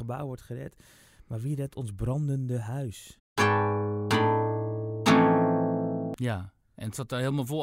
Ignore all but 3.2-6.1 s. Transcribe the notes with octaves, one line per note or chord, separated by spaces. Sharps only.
G#2 B4 C#5 D5 G5 A5
A2 D4 D#4 B5
E3 F3 A3 C4 C#4 D#4